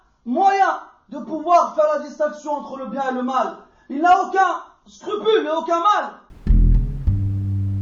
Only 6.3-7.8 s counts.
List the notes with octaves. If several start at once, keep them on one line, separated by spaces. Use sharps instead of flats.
E1 G#3
C#3
G2